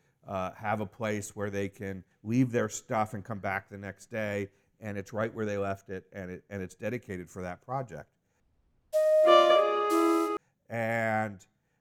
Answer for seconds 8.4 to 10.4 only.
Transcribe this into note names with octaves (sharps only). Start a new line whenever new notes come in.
D#5
F4 D5
G#4
E4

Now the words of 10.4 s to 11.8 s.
And